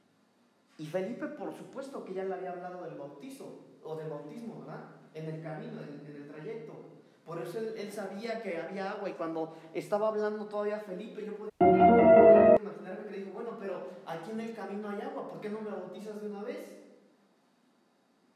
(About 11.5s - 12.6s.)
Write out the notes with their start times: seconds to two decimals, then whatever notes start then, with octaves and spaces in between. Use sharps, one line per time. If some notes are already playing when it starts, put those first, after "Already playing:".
11.61 F#3 F5
11.80 F5
11.88 A#3
11.99 E5
12.16 G#3 E5
12.36 D#5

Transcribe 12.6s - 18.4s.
imaginarme que le dijo, bueno, pero aquí en el camino hay agua, ¿por qué no me bautizas de una vez?